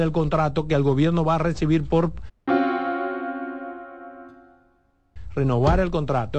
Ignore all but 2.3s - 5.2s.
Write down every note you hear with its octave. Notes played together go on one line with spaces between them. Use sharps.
C4 C#4 F4 F#4